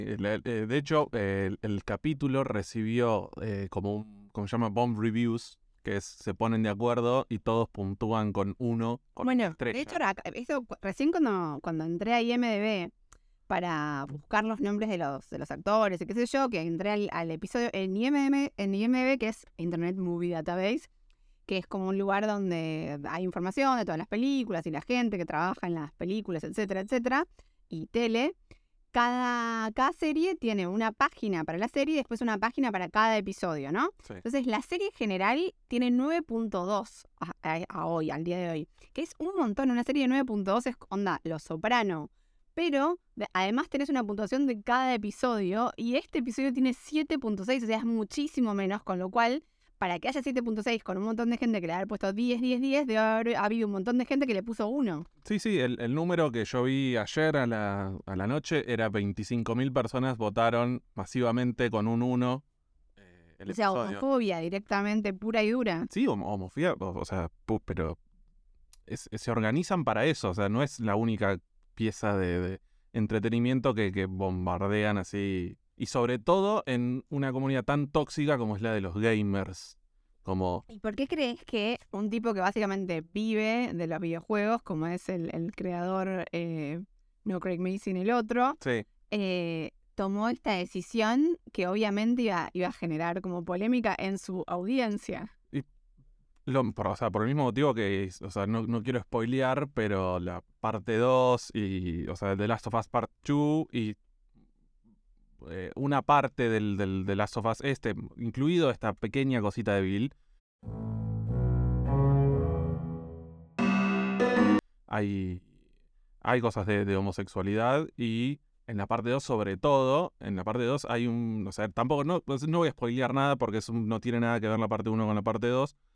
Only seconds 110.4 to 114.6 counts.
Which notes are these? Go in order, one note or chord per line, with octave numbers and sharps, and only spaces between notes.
A1
B1
C#3
E2
C2
B3
G#2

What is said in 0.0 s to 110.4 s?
eh, de hecho, el, el capítulo recibió eh, como un, como se llama, bomb reviews, que es, se ponen de acuerdo y todos puntúan con uno, con Bueno, estrella. de hecho, eso, recién cuando, cuando entré a IMDB para buscar los nombres de los, de los actores y qué sé yo, que entré al, al episodio en IMDb, en IMDb, que es Internet Movie Database, que es como un lugar donde hay información de todas las películas y la gente que trabaja en las películas, etcétera, etcétera, y tele. Cada, cada serie tiene una página para la serie y después una página para cada episodio, ¿no? Sí. Entonces, la serie en general tiene 9.2 a, a- a hoy, al día de hoy. Que es un montón. Una serie de 9.2 es onda, Los Soprano. Pero de- además tenés una puntuación de cada episodio. Y este episodio tiene 7.6, o sea, es muchísimo menos. Con lo cual, para que haya 7.6 con un montón de gente que le haya puesto 10, 10, 10, debe haber habido un montón de gente que le puso 1. Sí, sí, el, el número que yo vi ayer a la, a la noche era 25.000 personas votaron masivamente con un 1 eh, el O sea, episodio. homofobia directamente, pura y dura. Sí, homo- homofobia, o, o sea, pero es- se organizan para eso, o sea, no es la única pieza de, de entretenimiento que, que bombardean así. Y sobre todo en una comunidad tan tóxica como es la de los gamers. Como, ¿Y por qué crees que un tipo que básicamente vive de los videojuegos, como es el, el creador, eh, no Craig Mason, el otro, sí, eh, tomó esta decisión que obviamente iba, iba a generar como polémica en su audiencia? Por, o sea, por el mismo motivo que, o sea, no, no quiero spoilear, pero la parte 2 y, o sea, The Last of Us Part 2 y eh, una parte del, del The Last of Us este, incluido esta pequeña cosita de Bill,